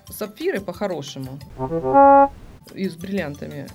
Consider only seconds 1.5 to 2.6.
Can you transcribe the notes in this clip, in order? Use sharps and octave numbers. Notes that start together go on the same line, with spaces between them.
C3
E3
C3
C#4